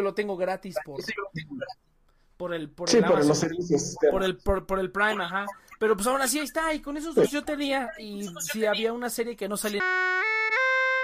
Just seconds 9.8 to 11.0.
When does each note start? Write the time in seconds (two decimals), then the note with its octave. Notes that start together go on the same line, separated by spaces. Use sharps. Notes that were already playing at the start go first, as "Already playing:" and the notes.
Already playing: F#4
10.23 A4
10.50 A4
10.57 C5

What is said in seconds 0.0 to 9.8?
lo tengo gratis por, por el, por Sí, el por Amazon. los servicios. Por el, por, por el Prime, ajá. Pero pues aún así ahí está, y con esos dos yo tenía, y si había una serie que no salía